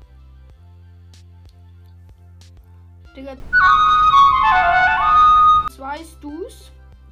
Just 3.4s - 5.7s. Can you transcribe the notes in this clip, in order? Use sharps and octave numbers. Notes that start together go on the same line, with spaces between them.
F#6
C#6
D#6
C#6
C6
A5
F#5
F5
F#5
A5
C#6
D#6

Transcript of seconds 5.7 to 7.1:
zwei Stus.